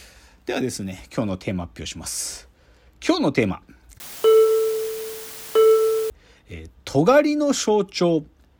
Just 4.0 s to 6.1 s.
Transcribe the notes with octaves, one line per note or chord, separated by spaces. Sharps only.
A4
A4